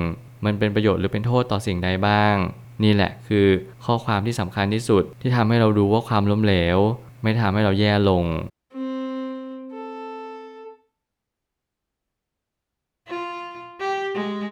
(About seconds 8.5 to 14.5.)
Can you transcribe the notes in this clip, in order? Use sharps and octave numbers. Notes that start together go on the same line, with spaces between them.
C4
A4
F4
G4
G#3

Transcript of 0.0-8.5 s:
ๆ มันเป็นประโยชน์หรือเป็นโทษต่อสิ่งใดบ้างนี่แหละคือข้อความที่สำคัญที่สุดที่ทำให้เรารู้ว่าความล้มเหลวไม่ทำให้เราแย่ลง